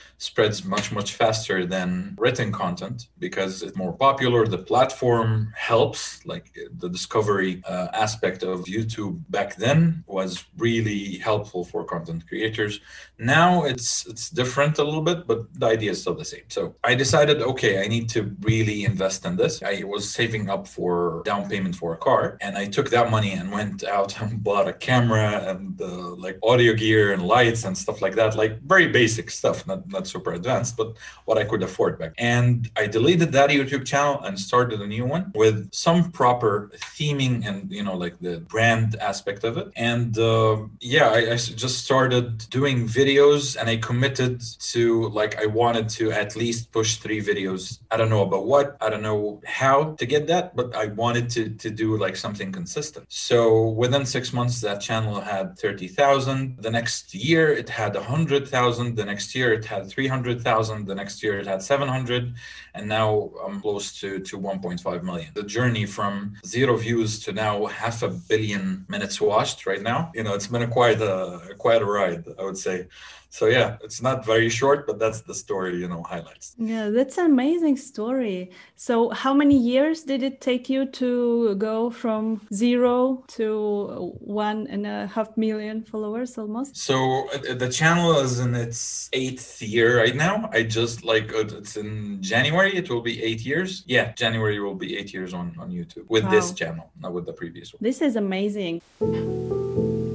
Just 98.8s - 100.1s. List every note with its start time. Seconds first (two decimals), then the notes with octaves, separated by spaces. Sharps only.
99.01 E2 B2 A3 A4
99.26 F#4
99.51 G4
99.76 E2 B2 A3 A4